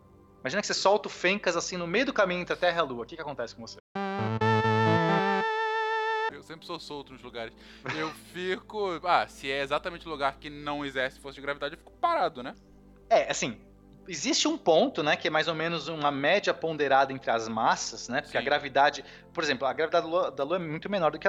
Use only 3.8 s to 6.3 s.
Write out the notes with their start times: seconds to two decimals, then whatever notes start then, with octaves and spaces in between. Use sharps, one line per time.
3.95 G3
4.18 A2
4.41 A2 A4
4.64 A2
4.86 E3
5.08 G3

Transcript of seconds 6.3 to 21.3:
Eu sempre sou solto nos lugares. Eu fico. Ah, se é exatamente o lugar que não exerce força de gravidade, eu fico parado, né? É, assim, existe um ponto, né, que é mais ou menos uma média ponderada entre as massas, né? Porque Sim. a gravidade, por exemplo, a gravidade da Lua, da Lua, é muito menor do que